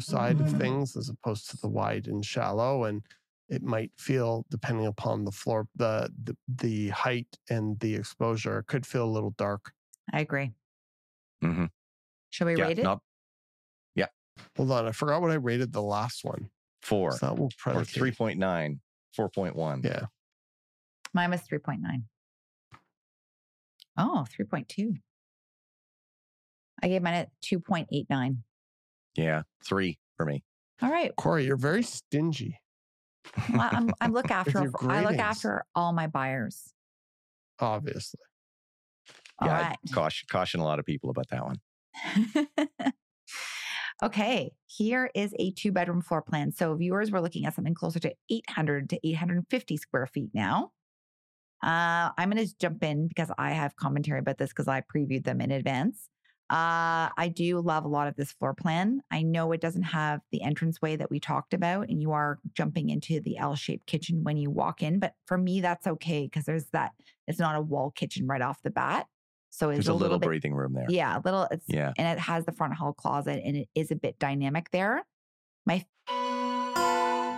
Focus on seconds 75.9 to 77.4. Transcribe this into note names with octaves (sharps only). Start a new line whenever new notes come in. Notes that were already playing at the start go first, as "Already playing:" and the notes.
B3 B4 C#5 B5 F#6
F4 A4 B4